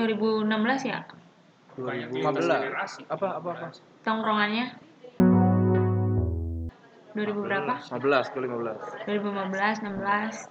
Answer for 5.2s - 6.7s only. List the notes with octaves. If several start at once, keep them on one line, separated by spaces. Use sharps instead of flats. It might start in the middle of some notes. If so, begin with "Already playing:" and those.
Already playing: G#2 F#3 B3 F#4
G#2
F#3 B3 F#4
E2